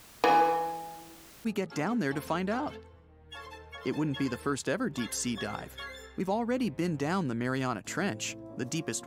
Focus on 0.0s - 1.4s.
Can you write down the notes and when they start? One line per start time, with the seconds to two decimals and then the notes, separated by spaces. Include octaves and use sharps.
0.24 E3